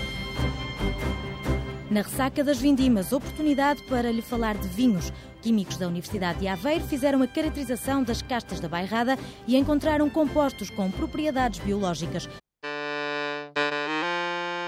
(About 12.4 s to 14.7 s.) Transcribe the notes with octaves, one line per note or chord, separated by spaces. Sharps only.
D3
D3
D3
D#3
F3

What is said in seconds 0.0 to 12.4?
Na ressaca das vindimas, oportunidade para lhe falar de vinhos. Químicos da Universidade de Aveiro fizeram a caracterização das castas da bairrada e encontraram compostos com propriedades biológicas.